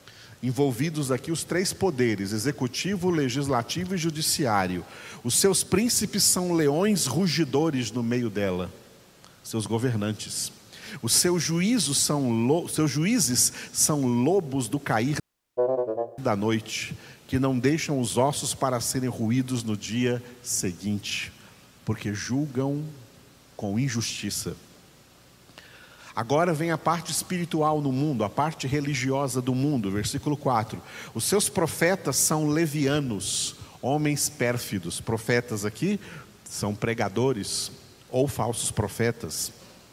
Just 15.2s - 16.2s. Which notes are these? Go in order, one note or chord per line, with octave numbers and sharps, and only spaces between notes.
B2
C3
B2
A2
A#2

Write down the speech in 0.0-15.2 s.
envolvidos aqui os três poderes: executivo, legislativo e judiciário. Os seus príncipes são leões rugidores no meio dela, seus governantes. Os seus juízos são seus juízes são lobos do cair